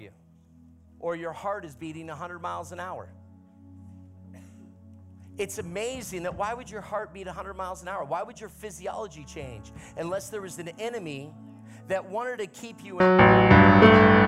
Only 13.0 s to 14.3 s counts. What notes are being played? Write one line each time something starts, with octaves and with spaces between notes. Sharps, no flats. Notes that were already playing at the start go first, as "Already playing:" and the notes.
Already playing: F#3
A1
G2
A3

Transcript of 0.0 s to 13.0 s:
you. Or your heart is beating 100 miles an hour. It's amazing that why would your heart beat 100 miles an hour? Why would your physiology change unless there was an enemy that wanted to keep you